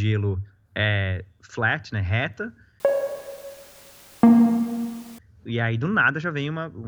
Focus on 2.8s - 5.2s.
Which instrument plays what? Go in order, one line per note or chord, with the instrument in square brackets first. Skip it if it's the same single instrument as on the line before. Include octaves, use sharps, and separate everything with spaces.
[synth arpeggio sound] C#5
A#3